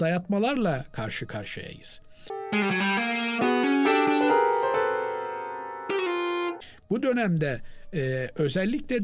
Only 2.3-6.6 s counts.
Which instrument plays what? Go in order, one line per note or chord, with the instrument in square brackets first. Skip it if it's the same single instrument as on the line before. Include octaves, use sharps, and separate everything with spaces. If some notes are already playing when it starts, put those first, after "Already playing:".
Already playing: [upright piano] G4 A4
[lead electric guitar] G#3
G3
F#3
G3
A#3
[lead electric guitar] B3 [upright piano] F#4 G#4
[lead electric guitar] C#4
[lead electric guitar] D4 [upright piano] G4 A4
[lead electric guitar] D4
[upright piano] B4
G#4 A#4
C5
A4 B4
[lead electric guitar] G4
F#4
F4